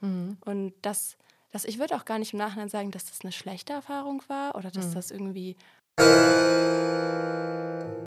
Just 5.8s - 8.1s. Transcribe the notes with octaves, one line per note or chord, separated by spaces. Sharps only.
E3 F3 A#4 B4 D#5 E5